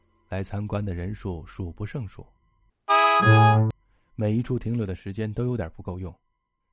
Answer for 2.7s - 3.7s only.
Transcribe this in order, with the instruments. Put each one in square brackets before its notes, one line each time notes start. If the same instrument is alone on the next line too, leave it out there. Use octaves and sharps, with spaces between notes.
[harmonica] E4 G#4 D#6
[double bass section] A2 [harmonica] G#4 G#5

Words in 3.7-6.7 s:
每一处停留的时间都有点不够用。